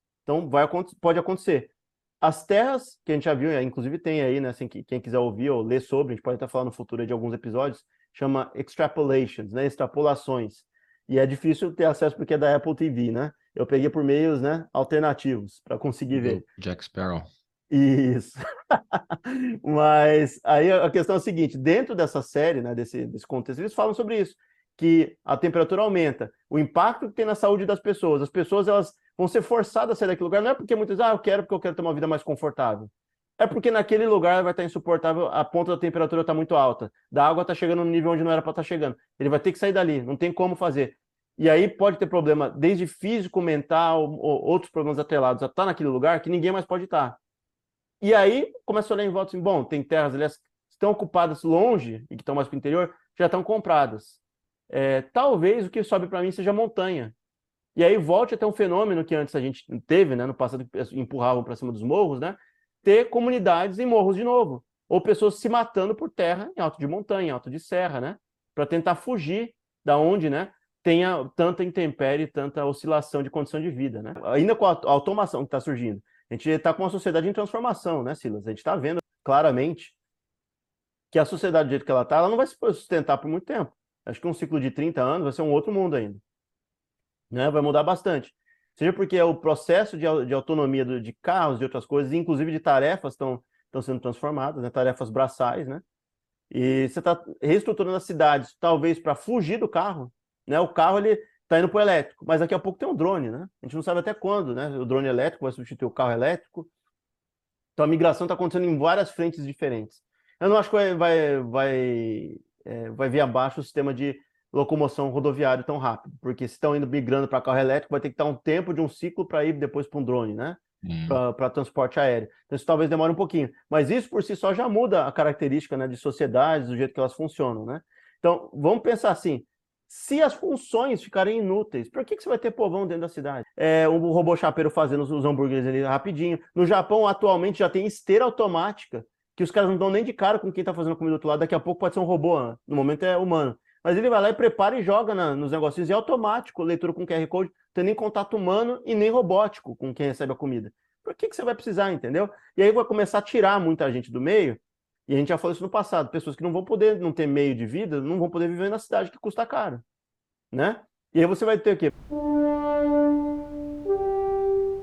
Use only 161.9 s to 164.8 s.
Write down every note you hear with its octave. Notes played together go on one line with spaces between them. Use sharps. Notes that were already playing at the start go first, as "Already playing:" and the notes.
D4
G4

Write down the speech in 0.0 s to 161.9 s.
Então vai, pode acontecer. As terras, que a gente já viu, inclusive tem aí, né? Assim, quem quiser ouvir ou ler sobre, a gente pode até falar no futuro de alguns episódios, chama extrapolations, né? Extrapolações. E é difícil ter acesso porque é da Apple TV, né? Eu peguei por meios né, alternativos para conseguir ver. Jack Sparrow. Isso. Mas aí a questão é a seguinte: dentro dessa série, né, desse, desse contexto, eles falam sobre isso que a temperatura aumenta, o impacto que tem na saúde das pessoas. As pessoas elas vão ser forçadas a sair daquele lugar, não é porque muitas ah, eu quero porque eu quero ter uma vida mais confortável. É porque naquele lugar vai estar insuportável, a ponta da temperatura está muito alta, da água está chegando no nível onde não era para estar tá chegando. Ele vai ter que sair dali, não tem como fazer. E aí pode ter problema desde físico, mental, ou outros problemas atrelados a estar tá naquele lugar que ninguém mais pode estar. Tá. E aí começa a olhar em volta assim, bom, tem terras aliás, que estão ocupadas longe e que estão mais para o interior, já estão compradas é, talvez o que sobe para mim seja montanha. E aí volte até um fenômeno que antes a gente teve, né, no passado empurravam para cima dos morros, né, ter comunidades em morros de novo, ou pessoas se matando por terra em alto de montanha, em alto de serra, né, para tentar fugir da onde, né, tenha tanta intempérie, tanta oscilação de condição de vida, né? Ainda com a automação que está surgindo, a gente está com uma sociedade em transformação, né, Silas? A gente está vendo claramente que a sociedade do jeito que ela está, ela não vai se sustentar por muito tempo acho que um ciclo de 30 anos vai ser um outro mundo ainda. Né? Vai mudar bastante. Seja porque o processo de, de autonomia do, de carros, de outras coisas, inclusive de tarefas, estão sendo transformadas, né? tarefas braçais, né? E você está reestruturando as cidades, talvez para fugir do carro. Né? O carro ele está indo para o elétrico, mas daqui a pouco tem um drone, né? A gente não sabe até quando, né? O drone elétrico vai substituir o carro elétrico. Então a migração está acontecendo em várias frentes diferentes. Eu não acho que vai, vai, vai, é, vai vir abaixo o sistema de locomoção rodoviário tão rápido, porque se estão indo migrando para carro elétrico, vai ter que estar um tempo de um ciclo para ir depois para um drone, né? Hum. Para transporte aéreo. Então isso talvez demore um pouquinho. Mas isso por si só já muda a característica né, de sociedades, do jeito que elas funcionam, né? Então vamos pensar assim: se as funções ficarem inúteis, por que, que você vai ter povão dentro da cidade? É, o robô chapeiro fazendo os hambúrgueres ali rapidinho. No Japão, atualmente, já tem esteira automática, que os caras não dão nem de cara com quem está fazendo comida do outro lado. Daqui a pouco pode ser um robô, né? no momento é humano. Mas ele vai lá e prepara e joga na, nos negocinhos. E é automático, leitura com QR Code, tem nem contato humano e nem robótico com quem recebe a comida. Por que, que você vai precisar, entendeu? E aí vai começar a tirar muita gente do meio. E a gente já falou isso no passado. Pessoas que não vão poder, não ter meio de vida, não vão poder viver na cidade que custa caro. Né? E aí você vai ter o quê?